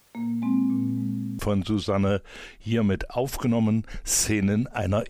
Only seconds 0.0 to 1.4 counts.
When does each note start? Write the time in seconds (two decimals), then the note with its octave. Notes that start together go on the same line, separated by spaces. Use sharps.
0.15 A#2 A#3
0.42 G#3 C4
0.70 A#2
0.97 G#3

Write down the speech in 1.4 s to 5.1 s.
von Susanne hiermit aufgenommen, Szenen einer